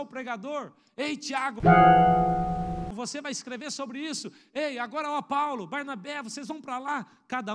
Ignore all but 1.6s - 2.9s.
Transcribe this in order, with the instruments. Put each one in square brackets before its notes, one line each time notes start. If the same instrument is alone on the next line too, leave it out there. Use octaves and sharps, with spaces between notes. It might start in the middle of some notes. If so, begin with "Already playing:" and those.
[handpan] E3 F3 G#4 F5 F#5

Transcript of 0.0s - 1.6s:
o pregador. Ei, Tiago,